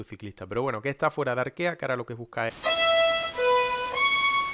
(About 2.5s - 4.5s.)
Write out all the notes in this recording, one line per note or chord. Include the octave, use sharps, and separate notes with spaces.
E5
B4
C#6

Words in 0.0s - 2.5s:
ciclista. Pero bueno, que está fuera de Arkea, que ahora lo que busca